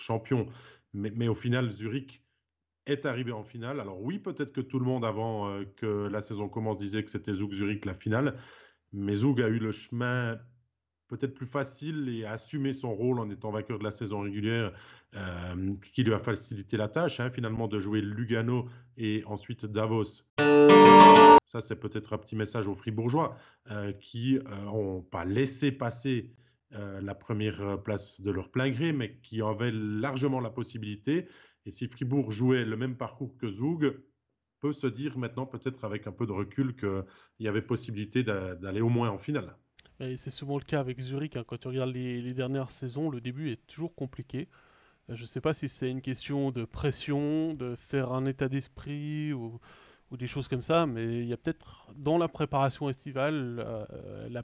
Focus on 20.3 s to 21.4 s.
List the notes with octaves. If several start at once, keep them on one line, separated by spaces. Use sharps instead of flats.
D3
G3 A#3
G3 A#3
A3 C#4
A#3 D4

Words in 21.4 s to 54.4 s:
Ça, c'est peut-être un petit message aux Fribourgeois euh, qui n'ont pas laissé passer la première place de leur plein gré, mais qui avaient largement la possibilité. Et si Fribourg jouait le même parcours que Zug, peut se dire maintenant, peut-être avec un peu de recul, qu'il y avait possibilité d'aller au moins en finale c'est souvent le cas avec Zurich. Hein. Quand tu regardes les, dernières saisons, le début est toujours compliqué. Euh, je ne sais pas si c'est une question de pression, de faire un état d'esprit ou, des choses comme ça, mais il y a peut-être dans la préparation estivale euh, la